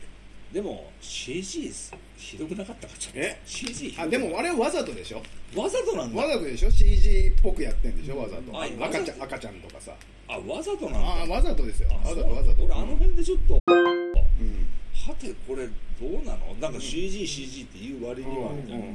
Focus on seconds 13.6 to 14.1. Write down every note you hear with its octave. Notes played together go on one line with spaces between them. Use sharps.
F4 C5 D#6
C6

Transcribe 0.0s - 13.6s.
でも CG ひどくなかったかちょっと。え？CG あでもあれはわざとでしょ？わざとなんだ。わざとでしょ？CG っぽくやってんでしょ？わざと。あ赤ちゃん赤ちゃんとかさ。あわざとなんだ。ああわざとですよ。あわざとわざと。俺あの辺でちょっと、うん。